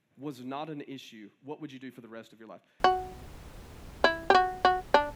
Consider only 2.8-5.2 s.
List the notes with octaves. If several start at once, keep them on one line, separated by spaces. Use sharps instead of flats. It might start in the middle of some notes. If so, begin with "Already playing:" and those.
F#4
E4
G4
F#4
F#4
D4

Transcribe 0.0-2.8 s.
was not an issue, what would you do for the rest of your life?